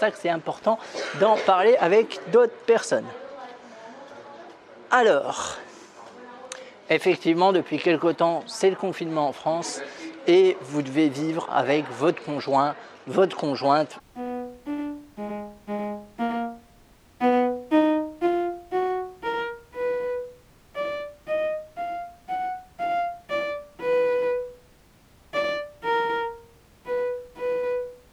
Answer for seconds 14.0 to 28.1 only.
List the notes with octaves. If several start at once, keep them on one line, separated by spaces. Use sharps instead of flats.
B3
D4
G#3
G#3
A#3
B3
D#4
F4
F#4
A#4
B4
D5
D#5
F5
F#5
F5
D5
B4
D5
A#4
B4
B4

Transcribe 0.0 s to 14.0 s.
ça que c'est important d'en parler avec d'autres personnes. Alors, effectivement, depuis quelque temps, c'est le confinement en France et vous devez vivre avec votre conjoint, votre conjointe,